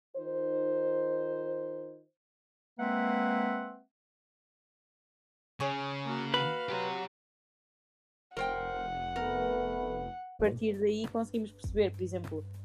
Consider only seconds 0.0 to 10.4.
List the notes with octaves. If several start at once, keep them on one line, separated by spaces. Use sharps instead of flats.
D#3 D#4 F4 C5
G#3 A#3 C4 B4 E5 F#5
C#3 G#4 C#5
A#3 F#4
F#4 B4 F5 B5
F#3 G4 C6
F1 A#4 C5 F#5 G5
A3 B3 A#4 B4